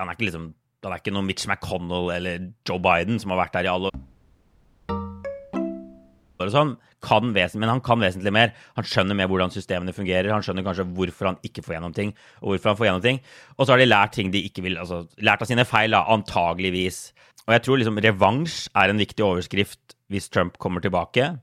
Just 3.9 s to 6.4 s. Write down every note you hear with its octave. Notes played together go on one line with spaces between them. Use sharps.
C2
F2 G3 A#4 A#5 D6 E6
C#5
G3 C4 E4 E5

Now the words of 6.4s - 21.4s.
år og sånn, kan men han kan vesentlig mer. Han skjønner mer hvordan systemene fungerer, han skjønner kanskje hvorfor han ikke får gjennom ting, og hvorfor han får gjennom ting. Og så har de lært ting de ikke vil, altså lært av sine feil, da, antageligvis. Og jeg tror liksom revansj er en viktig overskrift hvis Trump kommer tilbake.